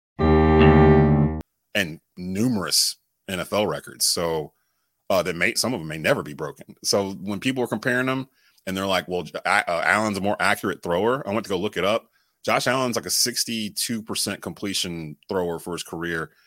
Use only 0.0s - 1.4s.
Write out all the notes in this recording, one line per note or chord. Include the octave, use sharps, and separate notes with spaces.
D#2 G4
D2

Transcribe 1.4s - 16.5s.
and numerous NFL records. So uh, that may some of them may never be broken. So when people are comparing them and they're like, "Well, uh, Allen's a more accurate thrower," I went to go look it up. Josh Allen's like a 62% completion thrower for his career.